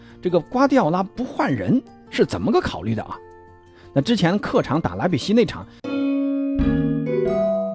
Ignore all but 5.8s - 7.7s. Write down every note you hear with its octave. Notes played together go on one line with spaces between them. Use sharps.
C#4 D#4 B4
D#3 A#3 C4 A#4
F#4 G4 B4 C#7
F3 G3 E5 F#5 D#6